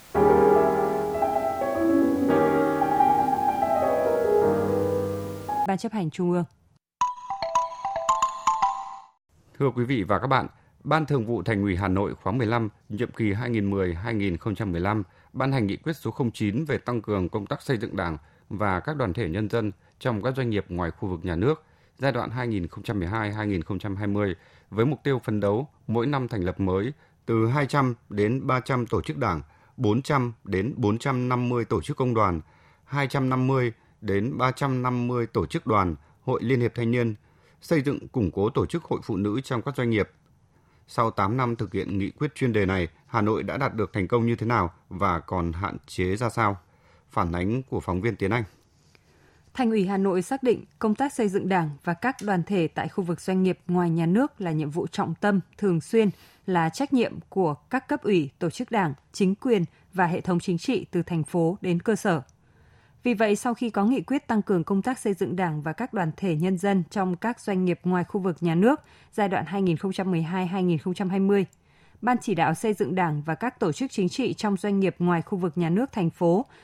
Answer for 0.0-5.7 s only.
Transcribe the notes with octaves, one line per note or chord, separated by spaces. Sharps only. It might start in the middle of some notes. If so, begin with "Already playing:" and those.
D#2 D#3 G3 C#4 G4 G#4
A#4
G#4
E5
E5
G5
E5
C#5
E4
C#4
B3
C#4
D#3 A#3 C#4 G4 A#4
G5
G#5
G5
G#5
G5
G#5
G5
E5
D#5
C#5
B4
A#4
G#4
G2 D#3 A#3 A#4
B4
G#5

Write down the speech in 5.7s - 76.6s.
Ban chấp hành Trung ương. Thưa quý vị và các bạn, Ban Thường vụ Thành ủy Hà Nội khóa 15, nhiệm kỳ 2010-2015 ban hành nghị quyết số 09 về tăng cường công tác xây dựng Đảng và các đoàn thể nhân dân trong các doanh nghiệp ngoài khu vực nhà nước giai đoạn 2012-2020 với mục tiêu phấn đấu mỗi năm thành lập mới từ 200 đến 300 tổ chức đảng, 400 đến 450 tổ chức công đoàn, 250 đến 350 tổ chức đoàn, hội liên hiệp thanh niên, xây dựng củng cố tổ chức hội phụ nữ trong các doanh nghiệp. Sau 8 năm thực hiện nghị quyết chuyên đề này, Hà Nội đã đạt được thành công như thế nào và còn hạn chế ra sao? Phản ánh của phóng viên Tiến Anh. Thành ủy Hà Nội xác định công tác xây dựng Đảng và các đoàn thể tại khu vực doanh nghiệp ngoài nhà nước là nhiệm vụ trọng tâm, thường xuyên, là trách nhiệm của các cấp ủy, tổ chức Đảng, chính quyền và hệ thống chính trị từ thành phố đến cơ sở. Vì vậy, sau khi có nghị quyết tăng cường công tác xây dựng Đảng và các đoàn thể nhân dân trong các doanh nghiệp ngoài khu vực nhà nước giai đoạn 2012-2020, Ban chỉ đạo xây dựng Đảng và các tổ chức chính trị trong doanh nghiệp ngoài khu vực nhà nước thành phố